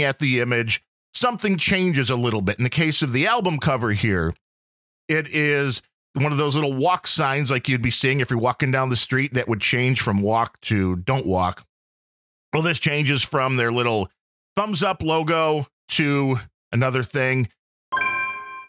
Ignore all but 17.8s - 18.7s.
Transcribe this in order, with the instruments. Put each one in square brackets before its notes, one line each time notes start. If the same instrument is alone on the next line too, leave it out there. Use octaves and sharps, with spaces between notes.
[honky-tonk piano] C6
G6
D7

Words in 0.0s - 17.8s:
at the image, something changes a little bit. In the case of the album cover here, it is one of those little walk signs like you'd be seeing if you're walking down the street that would change from walk to don't walk. Well, this changes from their little thumbs up logo to another thing.